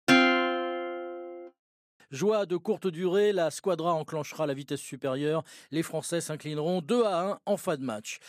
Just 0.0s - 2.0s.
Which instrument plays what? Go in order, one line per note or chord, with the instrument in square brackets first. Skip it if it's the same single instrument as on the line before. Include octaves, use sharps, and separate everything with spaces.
[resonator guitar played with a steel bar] C4 F4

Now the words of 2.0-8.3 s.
Joie de courte durée, la squadra enclenchera la vitesse supérieure. Les Français s'inclineront 2 à 1 en fin de match.